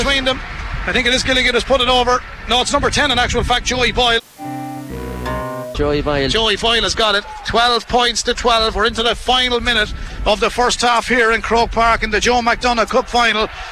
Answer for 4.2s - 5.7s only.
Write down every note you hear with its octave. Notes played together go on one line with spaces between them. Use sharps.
C3 D4 G5
B1 B2 B3 A#4
C3 D#5